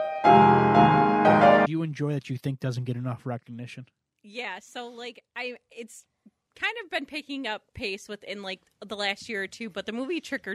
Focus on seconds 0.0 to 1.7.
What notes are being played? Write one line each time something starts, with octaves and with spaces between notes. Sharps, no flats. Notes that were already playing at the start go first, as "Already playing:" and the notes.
Already playing: D#5 G5
F2 C3 D#3 G#3 F5 G#5
D#2 D#3 G#3 F5 G#5
D#2 D#3 G#3 D#5 G5
D5 F5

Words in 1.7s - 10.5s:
you enjoy that you think doesn't get enough recognition? Yeah, so like I it's kind of been picking up pace within like the last year or two, but the movie Trick 'r